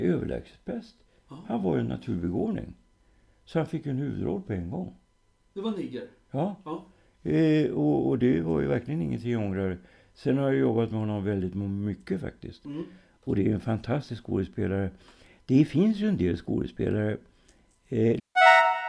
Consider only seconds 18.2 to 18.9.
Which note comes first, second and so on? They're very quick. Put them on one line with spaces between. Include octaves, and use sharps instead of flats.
F#5 E5 A#5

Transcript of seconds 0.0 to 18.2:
överlägset bäst. Han var ju en naturbegåvning. Så han fick en huvudroll på en gång. Det var Nigger. Ja. Ja. Eh, och, och det var ju verkligen ingenting jag ångrar. Sen har jag jobbat med honom väldigt mycket faktiskt. Mm. Och det är en fantastisk skådespelare. Det finns ju en del skådespelare. Eh,